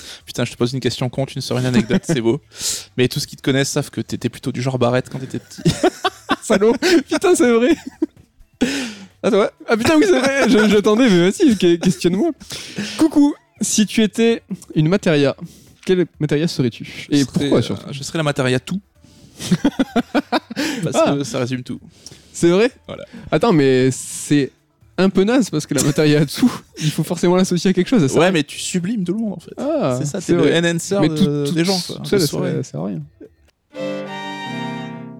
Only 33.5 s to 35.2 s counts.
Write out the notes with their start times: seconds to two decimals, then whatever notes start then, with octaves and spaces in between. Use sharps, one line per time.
33.74 D3 G3 D4 C5 E5
34.08 G5 A#5
34.42 C3 E3 A#3